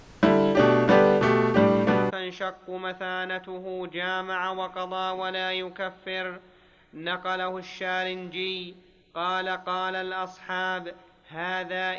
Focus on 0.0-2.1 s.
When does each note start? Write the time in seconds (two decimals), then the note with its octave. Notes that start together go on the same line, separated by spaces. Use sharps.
0.23 D3 G3 E4
0.55 B2 A3 D4 G4
0.88 D3 G3 B3 D4 G4
1.21 B2 A3 G4
1.54 A2 G3 D4 G4
1.87 B2 G3 B3 D4